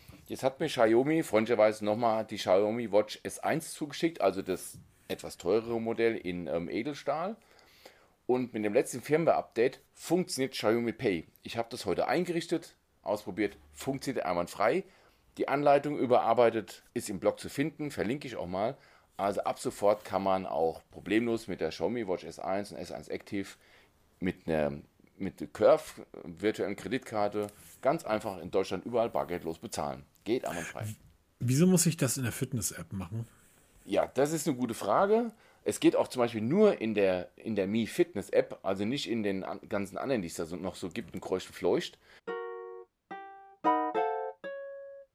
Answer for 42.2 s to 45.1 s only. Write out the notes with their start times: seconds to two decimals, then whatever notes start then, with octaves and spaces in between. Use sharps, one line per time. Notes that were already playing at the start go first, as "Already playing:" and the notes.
42.27 F#4 A#4
43.11 G4
43.64 D#4 A#4 F#5 B5
43.94 A4 C5 F5 F#5
44.44 C#5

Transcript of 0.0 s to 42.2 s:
Jetzt hat mir Xiaomi freundlicherweise nochmal die Xiaomi Watch S1 zugeschickt, also das etwas teurere Modell in ähm, Edelstahl. Und mit dem letzten Firmware-Update funktioniert Xiaomi Pay. Ich habe das heute eingerichtet, ausprobiert, funktioniert einwandfrei. Die Anleitung überarbeitet ist im Blog zu finden, verlinke ich auch mal. Also ab sofort kann man auch problemlos mit der Xiaomi Watch S1 und S1 Active mit einer mit Curve virtuellen Kreditkarte ganz einfach in Deutschland überall bargeldlos bezahlen. Geht einwandfrei. Wieso muss ich das in der Fitness-App machen? Ja, das ist eine gute Frage. Es geht auch zum Beispiel nur in der, in der Mi Fitness App, also nicht in den ganzen anderen, die es da noch so gibt, in Kreucht und Fleucht.